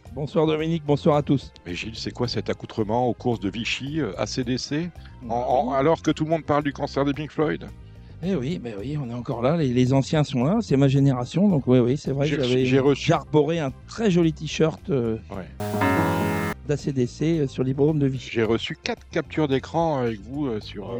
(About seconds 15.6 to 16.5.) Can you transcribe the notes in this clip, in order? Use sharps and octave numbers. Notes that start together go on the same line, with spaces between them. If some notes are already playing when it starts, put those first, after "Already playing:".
Already playing: G#2
G#2
F#2
E3
G#3